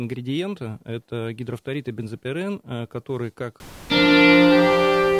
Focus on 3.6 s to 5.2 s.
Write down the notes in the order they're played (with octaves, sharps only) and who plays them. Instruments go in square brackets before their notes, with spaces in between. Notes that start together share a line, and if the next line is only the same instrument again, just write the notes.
[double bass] F3 [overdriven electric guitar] D4 [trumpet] A#4
[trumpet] G4